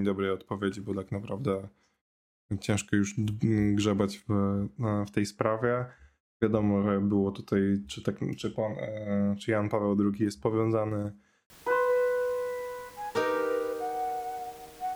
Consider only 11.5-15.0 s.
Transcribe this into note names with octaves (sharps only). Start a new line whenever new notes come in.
B4 C5
G#5
D#4 G4 A#4 B4
F#5
F#5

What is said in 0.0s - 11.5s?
dobrej odpowiedzi, bo tak naprawdę ciężko już grzebać w, w tej sprawie. Wiadomo, że było tutaj, czy, tak, czy, pan, e, czy Jan Paweł II jest powiązany